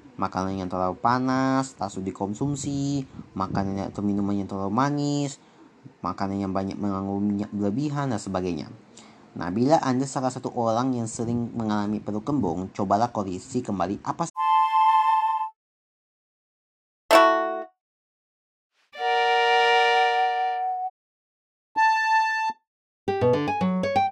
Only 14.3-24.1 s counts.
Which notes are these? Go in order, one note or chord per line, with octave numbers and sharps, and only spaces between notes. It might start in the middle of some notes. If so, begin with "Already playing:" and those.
A5 C6
A3 E4 F#4
A#4 D5 F#5
A5
G4
B2
D3
G#5
F#3
C#5
G5